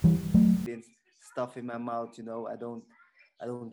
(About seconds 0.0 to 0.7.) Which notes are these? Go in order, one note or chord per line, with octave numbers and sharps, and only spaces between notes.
E3 G3
F#3 A3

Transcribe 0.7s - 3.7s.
in stuff in my mouth, you know. I don't, I don't